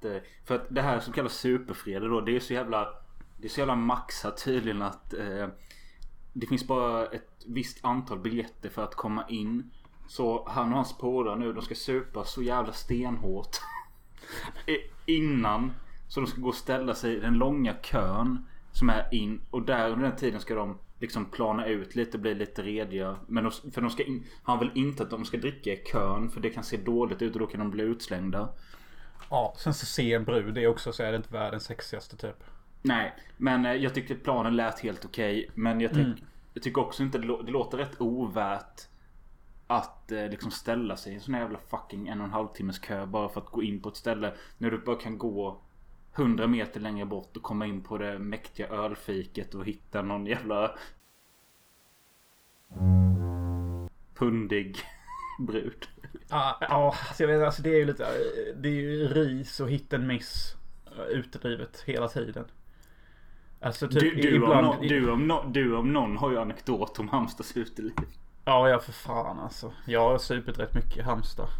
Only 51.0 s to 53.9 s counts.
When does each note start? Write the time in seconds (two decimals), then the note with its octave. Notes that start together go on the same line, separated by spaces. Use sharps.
52.73 F#2
53.17 F2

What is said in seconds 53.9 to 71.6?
pundig brud. Ja, ja alltså jag vet, alltså det är ju lite... Det är ju ris och hit and miss. eh, Utdrivet hela tiden. Alltså typ Du, du, ibland... om no, du, om no, du om någon har ju anekdot om Halmstads uteliv. Ja, ja för fan alltså. Jag har supit rätt mycket i Halmstad.